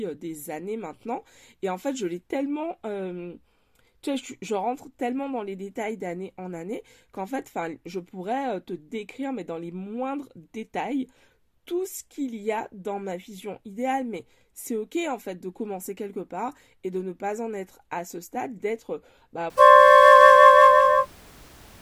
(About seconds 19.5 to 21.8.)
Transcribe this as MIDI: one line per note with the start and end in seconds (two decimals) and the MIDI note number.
19.57 20.99 72
19.57 20.99 74
19.57 20.99 84
19.57 20.99 85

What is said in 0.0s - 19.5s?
euh, des années maintenant. Et en fait, je l'ai tellement... tu je, je, rentre tellement dans les détails d'année en année qu'en fait, enfin, je pourrais te décrire, mais dans les moindres détails, tout ce qu'il y a dans ma vision idéale, mais c'est ok en fait de commencer quelque part et de ne pas en être à ce stade, d'être bah